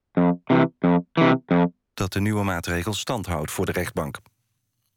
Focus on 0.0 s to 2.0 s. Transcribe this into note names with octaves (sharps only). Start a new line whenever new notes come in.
F2
C3 E3
F2
C3 E3
F2